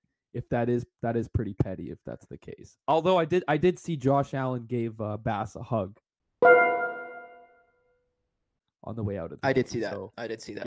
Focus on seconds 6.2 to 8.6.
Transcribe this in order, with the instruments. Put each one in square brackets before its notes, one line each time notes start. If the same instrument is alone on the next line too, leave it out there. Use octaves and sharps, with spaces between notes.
[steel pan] B4 F5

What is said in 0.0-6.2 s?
if that is that is pretty petty if that's the case. Although I did I did see Josh Allen gave uh, Bass a hug